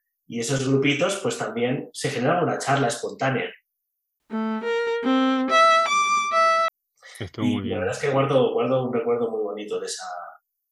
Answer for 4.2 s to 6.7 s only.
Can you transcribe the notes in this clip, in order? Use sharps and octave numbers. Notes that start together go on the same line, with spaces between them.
A3
A#4
C4
E5
D6
E5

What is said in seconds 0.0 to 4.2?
Y esos grupitos pues también se generaba una charla espontánea.